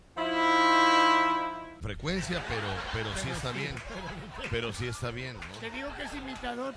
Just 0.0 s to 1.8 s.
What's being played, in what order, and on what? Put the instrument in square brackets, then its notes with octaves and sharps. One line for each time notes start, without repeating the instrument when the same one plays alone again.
[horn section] F3 D#4 E4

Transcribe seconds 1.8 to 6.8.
frecuencia, pero, pero sí está bien. Pero sí está bien, ¿no? Te digo que es imitador,